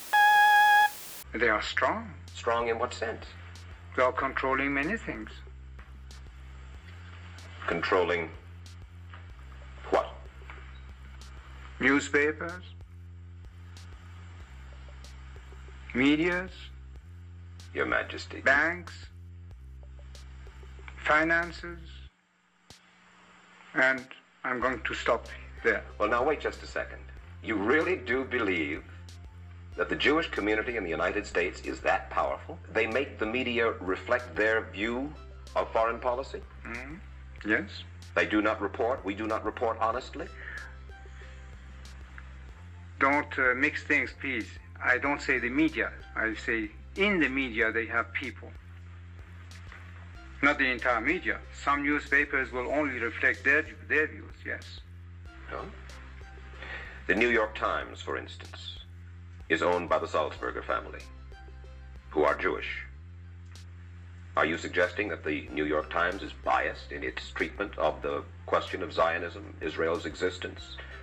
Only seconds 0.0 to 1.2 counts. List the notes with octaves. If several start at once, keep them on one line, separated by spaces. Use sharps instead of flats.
G#5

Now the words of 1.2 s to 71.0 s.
They are strong. Strong in what sense? They are controlling many things. Controlling what? Newspapers, medias, Your Majesty. banks, finances, and I'm going to stop there. Well, now wait just a second. You really do believe that the Jewish community in the United States is that powerful? They make the media reflect their view of foreign policy? Mm, yes. They do not report? We do not report honestly? Don't uh, mix things, please. I don't say the media. I say in the media they have people. Not the entire media. Some newspapers will only reflect their, their views, yes. No? The New York Times, for instance, is owned by the Sulzberger family, who are Jewish. Are you suggesting that the New York Times is biased in its treatment of the question of Zionism, Israel's existence,